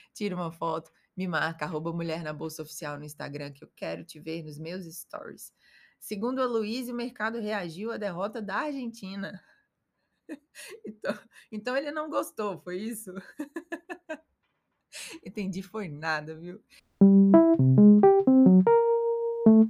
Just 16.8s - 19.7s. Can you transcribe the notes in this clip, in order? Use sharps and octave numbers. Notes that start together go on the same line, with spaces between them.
G3
E4
C3
G#3
G4
C4
F#3
A#4
A3